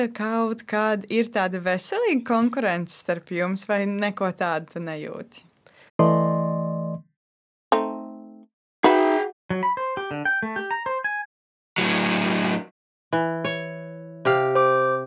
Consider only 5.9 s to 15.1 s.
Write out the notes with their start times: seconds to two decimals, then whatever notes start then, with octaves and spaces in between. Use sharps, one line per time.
5.99 E3 A3 D5 D#5 C6
7.72 A3 C4 D#4
8.84 D#4 F#4 G#4 B4 E5 G5 B5
9.50 F#3
9.63 B5
9.77 C5
9.97 G4
10.11 D3
10.25 G5
10.43 A3
10.56 G4
10.71 A#5
10.86 C5
11.04 G#5
11.78 A2 F#3
13.13 E3
13.44 C#5
14.25 C3 G4 F5
14.55 C5 D6